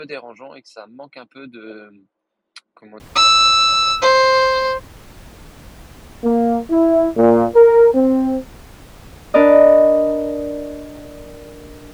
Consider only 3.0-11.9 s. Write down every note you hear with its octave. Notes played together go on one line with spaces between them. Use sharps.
E6
C5
A#3
E4
A#2
A#4
C4
D4 A#4 B4 D5 D#5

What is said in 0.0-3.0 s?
dérangeant et que ça manque un peu de comment